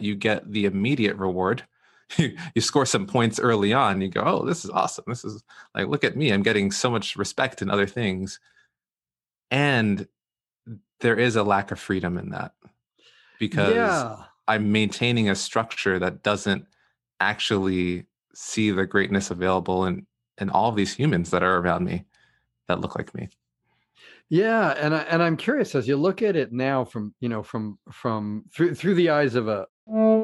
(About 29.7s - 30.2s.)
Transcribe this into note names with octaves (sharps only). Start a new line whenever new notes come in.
A3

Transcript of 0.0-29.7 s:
you get the immediate reward you, you score some points early on you go oh this is awesome. This is like look at me. I'm getting so much respect in other things. And there is a lack of freedom in that because yeah. i'm maintaining a structure that doesn't actually see the greatness available in in all these humans that are around me that look like me. Yeah, and I, and I'm curious as you look at it now from you know from from through through the eyes of a